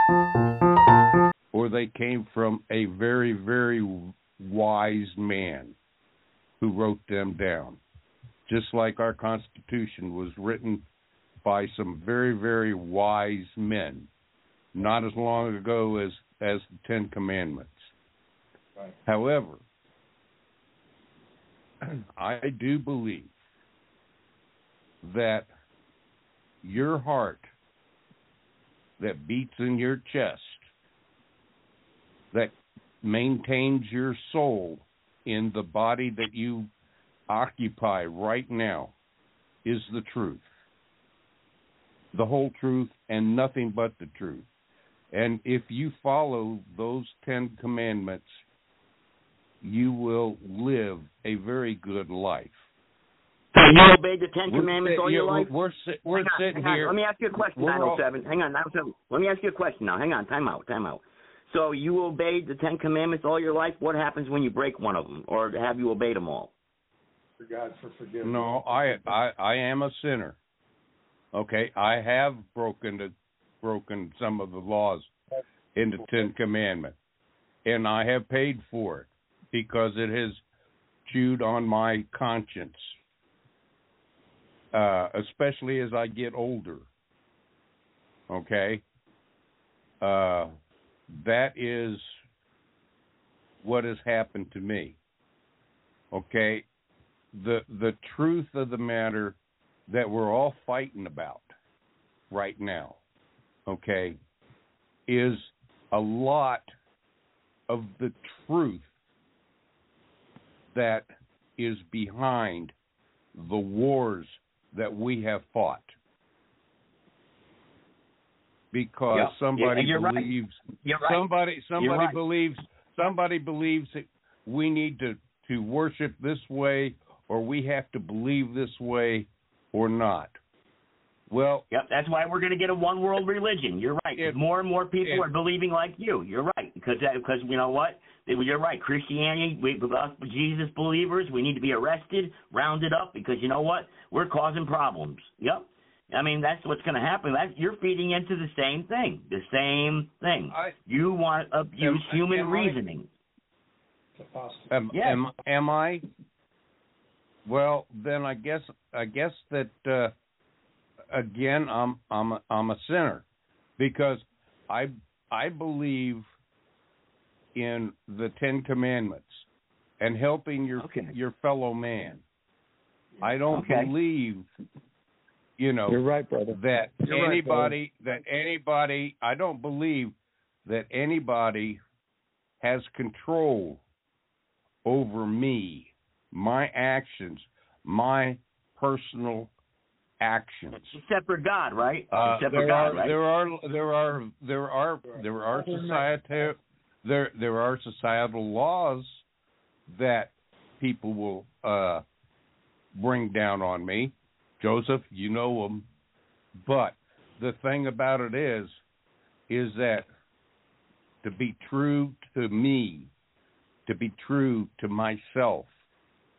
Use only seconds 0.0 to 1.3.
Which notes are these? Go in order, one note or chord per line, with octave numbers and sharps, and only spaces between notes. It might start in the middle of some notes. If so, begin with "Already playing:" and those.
Already playing: A5
F3
A#2
F3
A#5
A#2 A5
F3